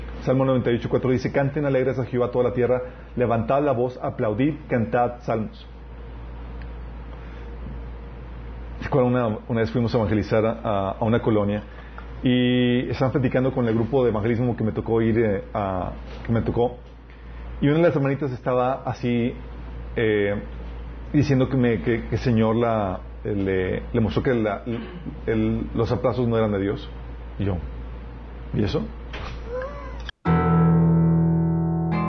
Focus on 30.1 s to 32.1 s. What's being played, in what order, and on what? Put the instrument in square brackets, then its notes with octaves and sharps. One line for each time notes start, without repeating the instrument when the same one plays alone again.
[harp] E1 E2 E4 A4 E6
G#3 D5 C6 C7 E7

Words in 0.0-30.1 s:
Salmo 98.4 dice, canten alegres a Jehová toda la tierra, levantad la voz, aplaudid, cantad salmos. Una, una vez fuimos a evangelizar a, a una colonia y estaban platicando con el grupo de evangelismo que me tocó ir eh, a, que me tocó y una de las hermanitas estaba así eh, diciendo que, que, que el Señor la, eh, le, le mostró que la- el- los aplausos no eran de Dios. Y yo, ¿y eso?